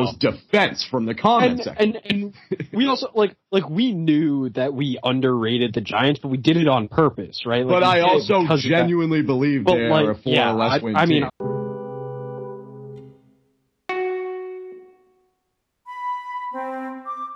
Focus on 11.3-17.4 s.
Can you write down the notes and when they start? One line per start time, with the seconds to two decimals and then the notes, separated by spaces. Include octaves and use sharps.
11.40 C3 G#3 G4 B4
13.89 F#4
15.87 B5
16.53 C4
17.06 D6